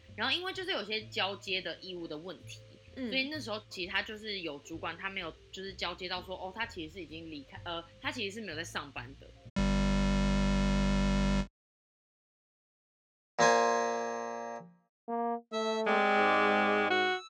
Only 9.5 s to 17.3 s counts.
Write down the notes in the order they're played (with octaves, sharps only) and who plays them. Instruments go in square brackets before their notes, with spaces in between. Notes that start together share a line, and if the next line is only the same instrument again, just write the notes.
[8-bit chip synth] G1 G3
[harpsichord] A#2 A#3 C5 G#5
[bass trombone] A#3
[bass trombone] A3 [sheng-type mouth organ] E5 E6
[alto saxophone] G#3 [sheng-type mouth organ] C4 G4 D5
[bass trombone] G#2
[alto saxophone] F#4 [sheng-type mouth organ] E6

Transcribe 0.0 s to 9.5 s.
然后因为就是有些交接的义务的问题，嗯，所以那时候其实他就是有主管，他没有就是交接到说哦，他其实是已经离开，呃，他其实是没有在上班的，